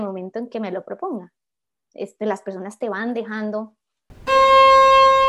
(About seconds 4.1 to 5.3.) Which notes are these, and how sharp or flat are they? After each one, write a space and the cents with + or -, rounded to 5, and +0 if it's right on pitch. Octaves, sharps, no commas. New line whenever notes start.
C5 +40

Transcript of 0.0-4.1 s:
momento en que me lo proponga. Este, las personas te van dejando,